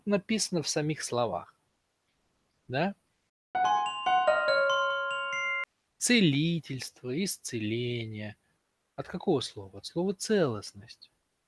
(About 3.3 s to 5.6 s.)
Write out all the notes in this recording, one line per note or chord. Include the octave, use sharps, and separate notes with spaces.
F#5
G#5 C6
F7
F#5 C6
D#5 F6
C#5 F6
C6
C6
F7
C7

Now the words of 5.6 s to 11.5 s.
целительство, исцеление. От какого слова? От слова целостность.